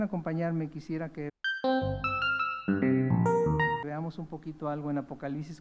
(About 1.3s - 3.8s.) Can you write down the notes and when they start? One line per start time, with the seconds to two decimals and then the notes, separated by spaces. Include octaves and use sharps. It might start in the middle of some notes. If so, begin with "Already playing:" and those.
1.44 G6
1.64 C4
1.82 G1
2.04 E6
2.22 F6
2.39 E6
2.68 G2
2.82 C3
3.10 A#1
3.26 A#4
3.46 D#2
3.60 A#5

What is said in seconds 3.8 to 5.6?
veamos un poquito algo en Apocalipsis